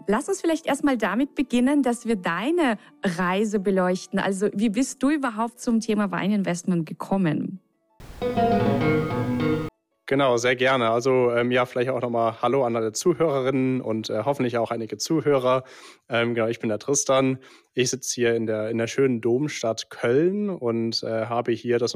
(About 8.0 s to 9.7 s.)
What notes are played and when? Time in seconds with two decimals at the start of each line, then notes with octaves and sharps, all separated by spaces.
8.22 B3
8.37 A#3
8.52 G#3
8.60 B2
8.66 C#3
8.81 D#3
9.10 B2
9.40 D#3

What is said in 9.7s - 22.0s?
Genau, sehr gerne. Also ähm, ja, vielleicht auch nochmal Hallo an alle Zuhörerinnen und äh, hoffentlich auch einige Zuhörer. Ähm, genau, ich bin der Tristan. Ich sitze hier in der in der schönen Domstadt Köln und äh, habe hier das